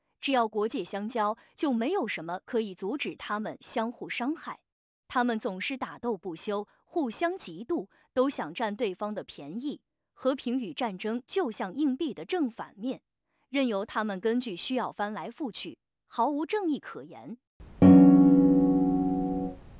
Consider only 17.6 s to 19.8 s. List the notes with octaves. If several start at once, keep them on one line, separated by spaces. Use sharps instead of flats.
E3 F#3 B3 C#4 D4